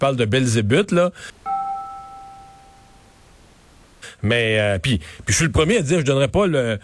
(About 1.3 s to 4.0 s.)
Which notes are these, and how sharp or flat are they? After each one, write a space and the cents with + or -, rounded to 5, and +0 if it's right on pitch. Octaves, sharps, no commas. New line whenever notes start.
G5 +0 E6 +0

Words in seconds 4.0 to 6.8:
Mais, euh, puis, puis je suis le premier à dire, je donnerais pas le